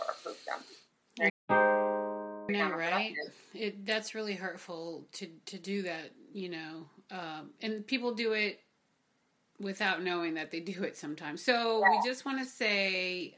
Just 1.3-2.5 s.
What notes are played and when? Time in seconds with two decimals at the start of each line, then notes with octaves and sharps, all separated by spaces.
1.49 G#3 D#4 G4 C5